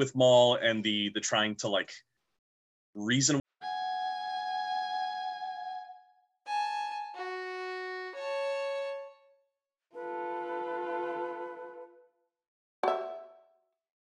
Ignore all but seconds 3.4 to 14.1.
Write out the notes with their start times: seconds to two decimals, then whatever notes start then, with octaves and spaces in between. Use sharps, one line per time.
3.62 F#5 G#5
6.46 G#5 A5
7.15 F#4
8.15 C#5 A5
9.95 F4 A4 B4
12.83 F#4 E5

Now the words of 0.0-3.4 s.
with Maul and the the trying to like reason